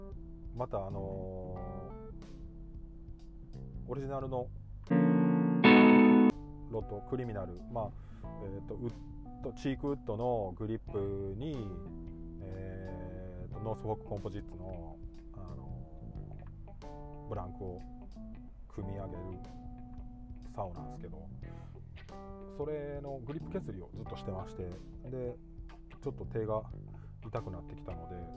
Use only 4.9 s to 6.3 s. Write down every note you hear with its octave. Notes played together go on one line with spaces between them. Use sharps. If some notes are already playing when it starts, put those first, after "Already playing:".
Already playing: D3 F3 A#3 C#4
G#3 B3 D#4 F#4 A4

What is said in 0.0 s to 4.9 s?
またあのオリジナルの